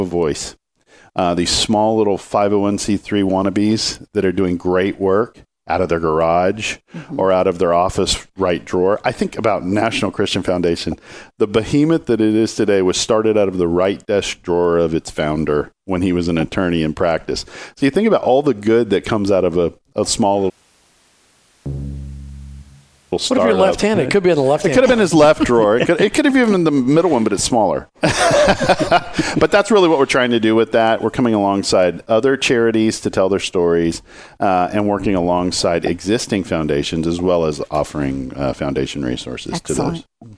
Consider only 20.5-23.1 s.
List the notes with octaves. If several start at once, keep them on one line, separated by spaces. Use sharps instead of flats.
C#2